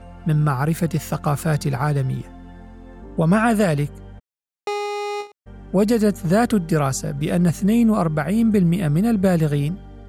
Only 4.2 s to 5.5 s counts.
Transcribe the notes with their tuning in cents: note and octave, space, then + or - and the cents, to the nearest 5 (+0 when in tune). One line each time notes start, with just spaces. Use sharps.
G#4 -15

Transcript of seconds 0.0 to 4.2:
من معرفة الثقافات العالمية. ومع ذلك